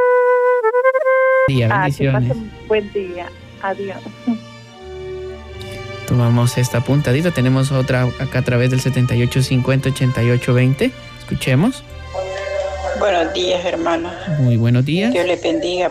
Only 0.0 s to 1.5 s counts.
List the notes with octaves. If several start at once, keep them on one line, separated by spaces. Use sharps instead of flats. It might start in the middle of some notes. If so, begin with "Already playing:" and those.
Already playing: B4
A4
B4
C5
C5
D#5
C5